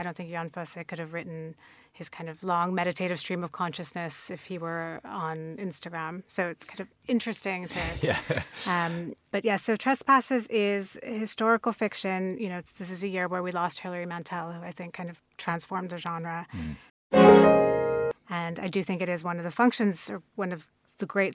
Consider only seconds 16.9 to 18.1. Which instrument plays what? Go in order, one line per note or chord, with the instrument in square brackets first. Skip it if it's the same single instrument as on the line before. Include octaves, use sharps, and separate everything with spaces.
[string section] F3 G#3 C#4 F#4 [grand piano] C5
[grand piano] G#4
A#4
D#5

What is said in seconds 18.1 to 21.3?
And I do think it is one of the functions or one of the great